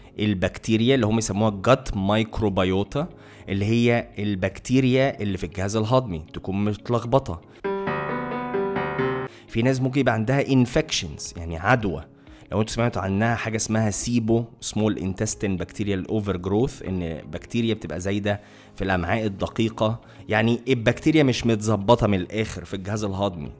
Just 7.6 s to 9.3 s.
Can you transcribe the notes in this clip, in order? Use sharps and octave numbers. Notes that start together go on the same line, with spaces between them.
G3
D2
B3
B3
G3
D2
C3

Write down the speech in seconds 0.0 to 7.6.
البكتيريا اللي هم يسموها gut microbiota اللي هي البكتيريا اللي في الجهاز الهضمي تكون متلخبطة.